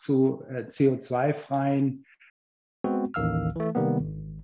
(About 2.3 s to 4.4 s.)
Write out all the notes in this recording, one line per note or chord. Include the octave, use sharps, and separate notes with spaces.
G#3 B3 C4 F#4
A1 D#2 D#3 F5 E6 F6
E3 A3
C3 D#3 G3 A#3 B3
G#1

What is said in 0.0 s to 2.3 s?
zu äh, CO2-freien,